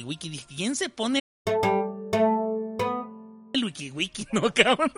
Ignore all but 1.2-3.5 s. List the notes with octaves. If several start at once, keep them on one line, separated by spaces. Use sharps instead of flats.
A3
G3
A3
B3